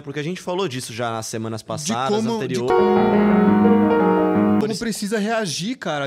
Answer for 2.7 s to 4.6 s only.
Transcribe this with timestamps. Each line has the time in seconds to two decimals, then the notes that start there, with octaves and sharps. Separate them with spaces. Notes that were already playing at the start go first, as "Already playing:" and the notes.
Already playing: F#4 G#4 A#4
2.78 G#3
2.96 A#1
3.13 G#3
3.30 F#3
3.47 G#2
3.64 A#3
3.83 D#4
3.90 A#4
3.99 F#3 G#4
4.17 D#4
4.35 G#2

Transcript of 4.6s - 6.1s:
De como precisa reagir, cara.